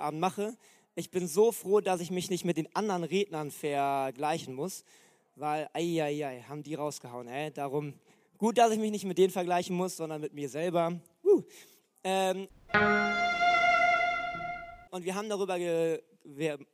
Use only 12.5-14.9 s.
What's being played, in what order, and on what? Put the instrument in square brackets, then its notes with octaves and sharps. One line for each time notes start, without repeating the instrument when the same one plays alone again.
[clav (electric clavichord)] G#3 [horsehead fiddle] F5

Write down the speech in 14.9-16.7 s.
und wir haben darüber, ge, wer,